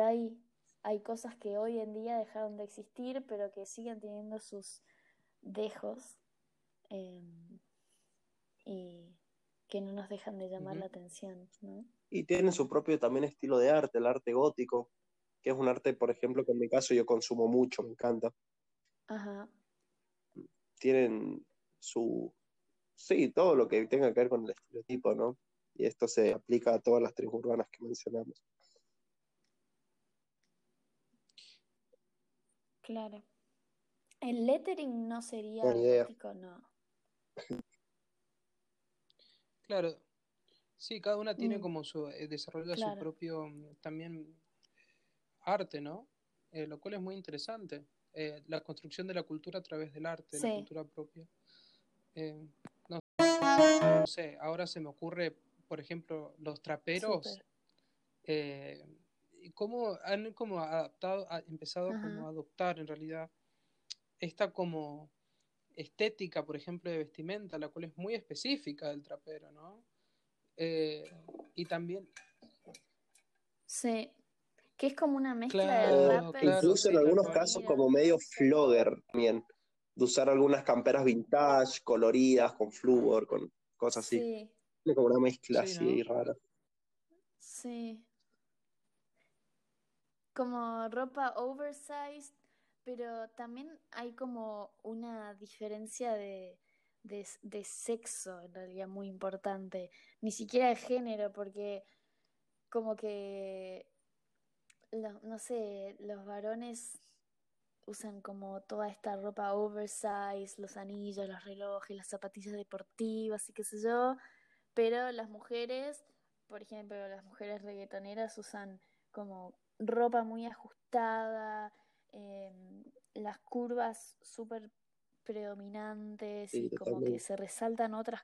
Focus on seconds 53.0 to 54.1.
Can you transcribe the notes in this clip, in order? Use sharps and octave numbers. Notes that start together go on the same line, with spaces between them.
E4
C#4
D#4
E2